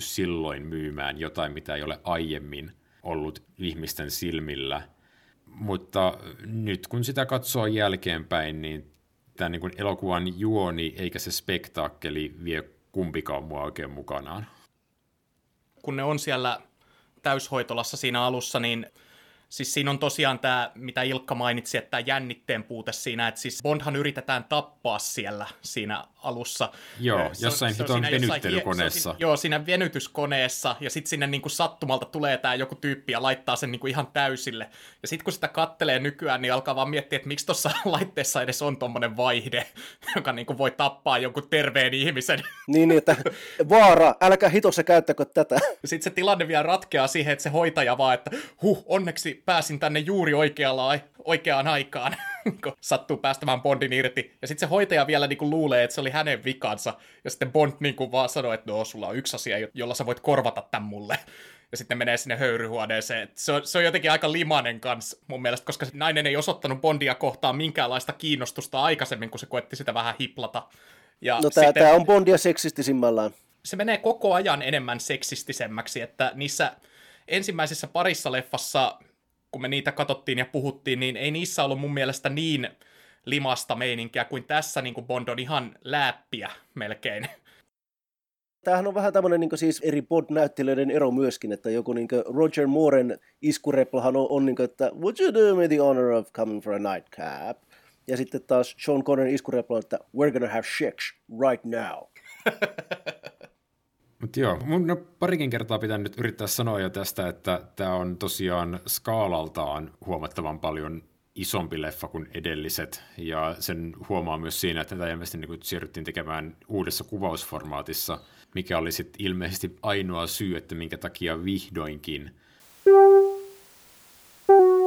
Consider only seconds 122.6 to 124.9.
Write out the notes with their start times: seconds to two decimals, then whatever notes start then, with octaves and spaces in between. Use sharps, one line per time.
122.86 G4
124.49 G4
124.59 F#4